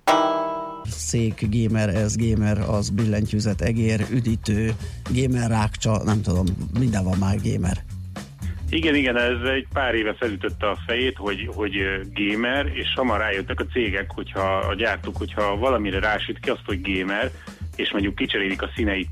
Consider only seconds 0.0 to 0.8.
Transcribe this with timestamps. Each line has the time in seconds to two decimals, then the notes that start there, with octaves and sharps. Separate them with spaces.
0.07 D#3 E3 G3 E4